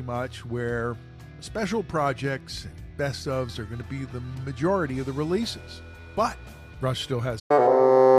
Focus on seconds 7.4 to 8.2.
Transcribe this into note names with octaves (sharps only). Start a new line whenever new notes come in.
D3
B2
C3